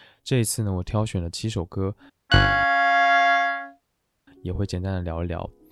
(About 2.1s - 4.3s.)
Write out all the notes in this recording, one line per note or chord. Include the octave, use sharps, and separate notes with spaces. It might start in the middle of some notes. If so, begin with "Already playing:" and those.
G1 C#4 F5 F#6